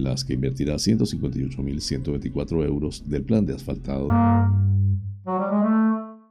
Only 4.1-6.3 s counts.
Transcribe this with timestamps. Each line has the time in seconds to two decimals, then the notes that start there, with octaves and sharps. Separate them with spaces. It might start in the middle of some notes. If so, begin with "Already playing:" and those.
Already playing: G2 A#3
5.26 F#3
5.39 G3
5.50 G#3
5.62 A3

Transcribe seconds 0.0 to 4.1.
las que invertirá 158.124 euros del plan de asfaltado